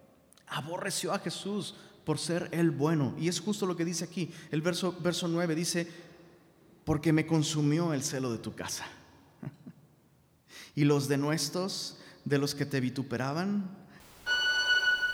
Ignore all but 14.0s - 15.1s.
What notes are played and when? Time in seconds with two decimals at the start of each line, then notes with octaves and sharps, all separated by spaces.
14.27 F#6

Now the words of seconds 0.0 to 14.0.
aborreció a Jesús por ser el bueno. Y es justo lo que dice aquí. El verso, verso 9 dice, porque me consumió el celo de tu casa. y los denuestos de los que te vituperaban